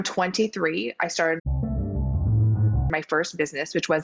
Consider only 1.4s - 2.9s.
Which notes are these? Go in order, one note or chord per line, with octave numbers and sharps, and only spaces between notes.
C2
A3
G2
C2
F2
A2
A2
G#2
C2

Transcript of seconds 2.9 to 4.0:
my first business, which was